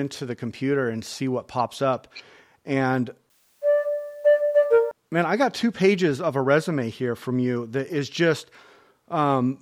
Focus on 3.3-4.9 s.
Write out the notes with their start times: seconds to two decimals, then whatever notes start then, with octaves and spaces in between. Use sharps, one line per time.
3.63 D5
4.25 D5
4.55 D5
4.71 A#4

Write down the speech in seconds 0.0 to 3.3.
into the computer and see what pops up. And